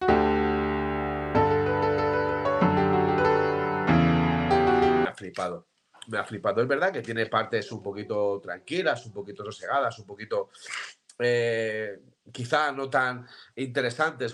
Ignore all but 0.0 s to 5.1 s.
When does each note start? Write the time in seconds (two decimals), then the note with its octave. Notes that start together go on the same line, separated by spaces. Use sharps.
0.01 F#4
0.08 D2 D3 G4
1.35 G2 D3 A4
1.50 A4
1.66 B4
1.82 A4
1.98 A4
2.13 B4
2.29 B4
2.45 C#5
2.61 F#2 D3 A4
2.77 G4
2.93 F#4
3.09 G4
3.18 B4
3.25 A4
3.87 E2 C#3 E3
4.51 G4
4.67 F#4
4.82 G4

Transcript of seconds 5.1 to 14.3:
ha flipado. Me ha flipado. Es verdad que tiene partes un poquito tranquilas, un poquito sosegadas, un poquito eh, quizá no tan interesantes